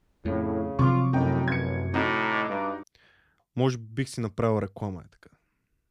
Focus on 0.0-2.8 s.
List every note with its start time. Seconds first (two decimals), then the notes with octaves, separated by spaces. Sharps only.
0.25 F2 A2 C#3
0.79 C3 F3 F#3 F4 C#6 D6
1.13 F#2 A2 D#4 G5
1.48 A1 G#6 C#7
1.94 A2 D#4 F#4 D6
2.48 G2